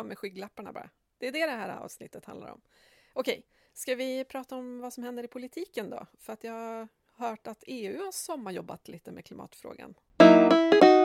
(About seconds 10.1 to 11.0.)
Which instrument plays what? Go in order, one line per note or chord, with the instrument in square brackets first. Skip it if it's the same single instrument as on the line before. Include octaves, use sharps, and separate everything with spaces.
[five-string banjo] F#3 A#3 D#4 E4
E4
G#4
D#4 F#4